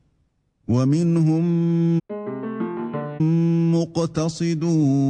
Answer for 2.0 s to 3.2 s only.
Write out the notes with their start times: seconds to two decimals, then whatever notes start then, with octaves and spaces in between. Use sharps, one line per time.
2.09 G#3
2.26 C3
2.43 A3
2.60 F3
2.77 D#2
2.93 D3